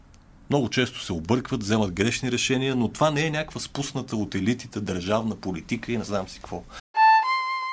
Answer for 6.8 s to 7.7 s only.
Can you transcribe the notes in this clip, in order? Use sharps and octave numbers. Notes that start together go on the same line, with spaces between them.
A5
C6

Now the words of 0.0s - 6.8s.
Много често се объркват, вземат грешни решения, но това не е някаква спусната от елитите държавна политика и не знам си какво.